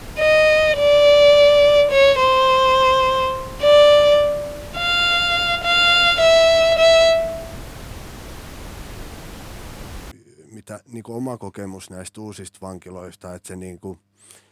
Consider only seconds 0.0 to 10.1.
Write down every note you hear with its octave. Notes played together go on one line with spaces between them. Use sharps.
D#5
D5
C#5
C5
D5
F5
F5
E5
E5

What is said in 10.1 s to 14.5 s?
mitä niin kuin oma kokemus näistä uusista vankiloista, että se niin kuin–